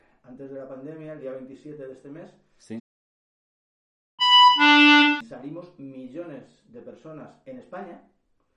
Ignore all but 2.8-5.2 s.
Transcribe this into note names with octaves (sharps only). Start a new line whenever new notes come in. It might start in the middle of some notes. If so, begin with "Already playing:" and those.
B5
D4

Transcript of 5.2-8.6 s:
salimos millones de personas en España Mm.